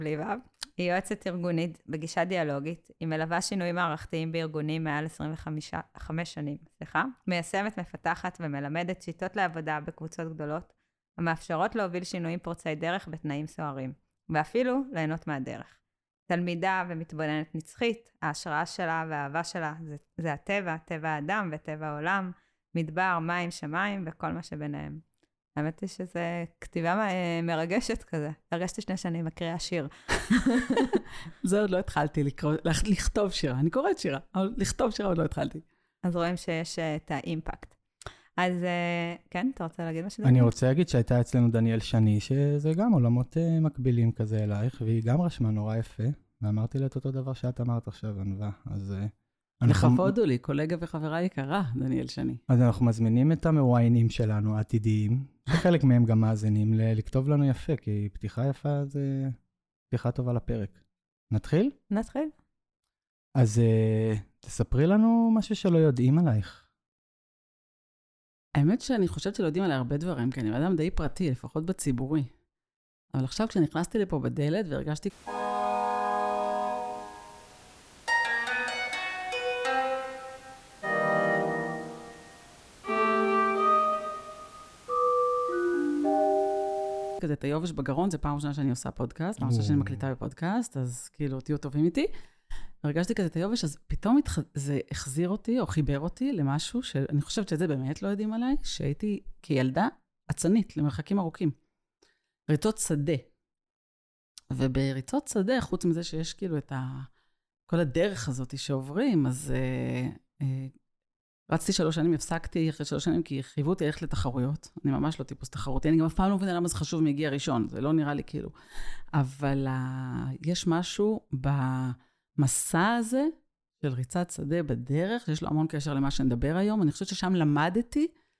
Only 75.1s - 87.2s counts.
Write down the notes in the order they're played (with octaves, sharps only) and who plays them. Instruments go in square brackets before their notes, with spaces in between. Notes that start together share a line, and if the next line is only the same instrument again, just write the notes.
[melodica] G#3 B3 D#4 G#5
[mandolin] A#5
A#3
B3
F#5
F#4
B4
C4
[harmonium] D#3 E3 A#3 [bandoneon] G3 D#5
[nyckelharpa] A3 G4
G4
D#5
[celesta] B4 D6 D#6
F4 F#6
D4
G4 D#5 G5